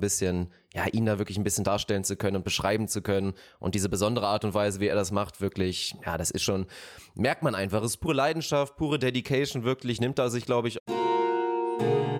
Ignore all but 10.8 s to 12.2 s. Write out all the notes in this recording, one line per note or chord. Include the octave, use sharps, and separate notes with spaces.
A#3 F4 F#4 A#4
B2 D3 A#3 G#4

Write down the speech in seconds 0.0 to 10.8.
bisschen, ja, ihn da wirklich ein bisschen darstellen zu können und beschreiben zu können. Und diese besondere Art und Weise, wie er das macht, wirklich, ja, das ist schon, merkt man einfach, es ist pure Leidenschaft, pure Dedication, wirklich, nimmt er sich, glaube ich,